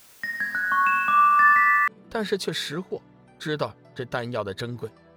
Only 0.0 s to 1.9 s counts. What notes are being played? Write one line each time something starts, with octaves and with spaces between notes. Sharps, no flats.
A#6
G#6
F#6
C#6
E7
D6
A6
B6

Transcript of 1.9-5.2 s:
但是却识货，知道这丹药的珍贵。